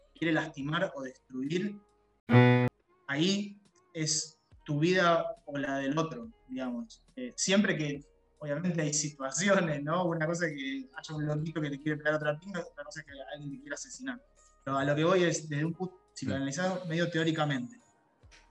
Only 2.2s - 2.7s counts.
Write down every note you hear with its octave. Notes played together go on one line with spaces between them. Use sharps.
B2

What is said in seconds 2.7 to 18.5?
ahí es tu vida o la del otro, digamos. Eh, siempre que, obviamente hay situaciones, ¿no? Una cosa es que haya un loquito que te quiere pegar otra pinga, otra cosa es que alguien te quiera asesinar. Pero a lo que voy es desde un punto, si lo analizamos medio teóricamente.